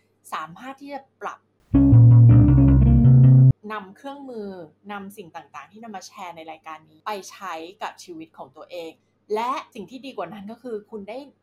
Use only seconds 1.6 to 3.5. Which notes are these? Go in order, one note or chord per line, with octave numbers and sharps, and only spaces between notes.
C2 C#4
A#2
A#2
C2 D4
C2
C#4
C2
A3
D2 A#3
C3
C3